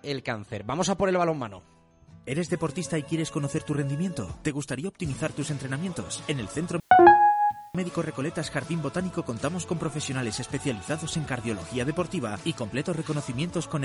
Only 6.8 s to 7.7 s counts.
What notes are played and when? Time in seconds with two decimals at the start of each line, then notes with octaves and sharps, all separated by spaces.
6.91 F#5
6.99 F4
7.07 G#5